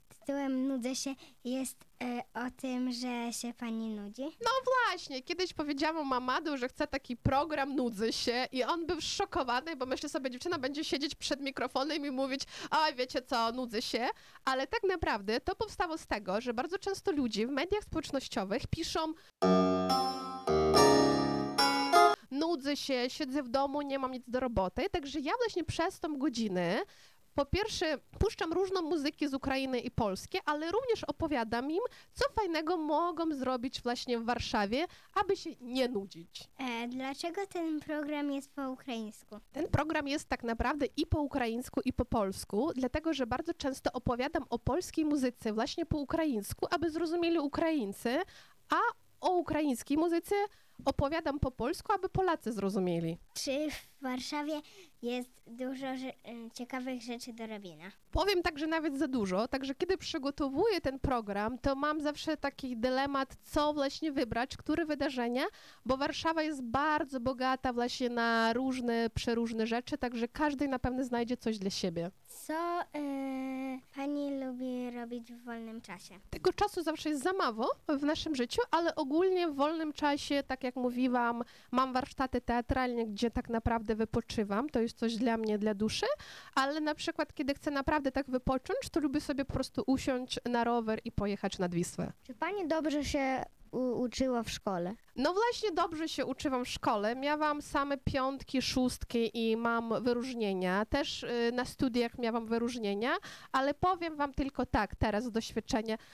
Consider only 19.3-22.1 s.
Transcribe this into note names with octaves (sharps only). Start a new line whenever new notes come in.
F#2
C4
D#2
C#2 G#2 D5 A#5
C#4 B4 C#5
F4 G#4